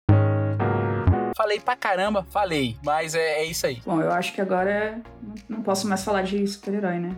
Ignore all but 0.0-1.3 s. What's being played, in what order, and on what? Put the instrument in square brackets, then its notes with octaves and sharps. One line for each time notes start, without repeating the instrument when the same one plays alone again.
[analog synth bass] G#2 [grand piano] D#3 G#3 C#4
[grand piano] C#2 B2 F#3 A#3
[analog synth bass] F#2
[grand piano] A#2 G#3 B3 F#4